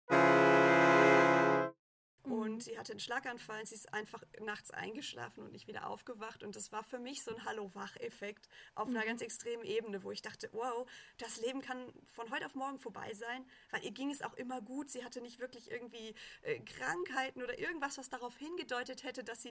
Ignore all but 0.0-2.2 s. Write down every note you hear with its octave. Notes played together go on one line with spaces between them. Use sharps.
C#3 F3 E4 G#4 B4 C5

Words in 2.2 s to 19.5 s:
Mhm. Und sie hatte einen Schlaganfall, sie ist einfach nachts eingeschlafen und nicht wieder aufgewacht. Und das war für mich so ein Hallo-Wach-Effekt auf einer mhm. ganz extremen Ebene, wo ich dachte, wow, das Leben kann von heute auf morgen vorbei sein, weil ihr ging es auch immer gut. Sie hatte nicht wirklich irgendwie äh, Krankheiten oder irgendwas, was darauf hingedeutet hätte, dass sie